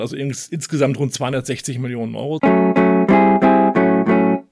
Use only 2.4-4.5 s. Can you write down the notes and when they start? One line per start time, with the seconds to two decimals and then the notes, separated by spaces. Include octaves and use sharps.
2.43 F#3 A3 C#4
2.76 F#3 A3 C#4
3.08 G3 C4 E4 G#4
3.42 G3 C4 E4 G#4
3.75 A2 F#3 A3 C#4
4.06 A2 F#3 A3 C#4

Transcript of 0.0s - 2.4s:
also ins, insgesamt rund 260 Millionen Euro